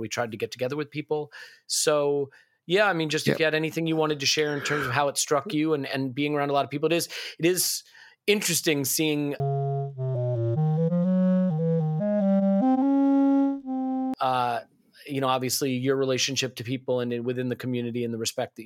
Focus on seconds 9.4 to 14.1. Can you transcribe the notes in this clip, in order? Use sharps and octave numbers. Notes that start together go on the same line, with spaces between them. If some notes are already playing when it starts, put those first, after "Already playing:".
Already playing: C#3
C3
B2
A#2
D#3
E3
F3
F#3
D#3
E3
D#3
G#3
G3
G3
C4
C4
C#4
C4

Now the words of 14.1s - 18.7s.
uh, you know obviously your relationship to people and within the community and the respect that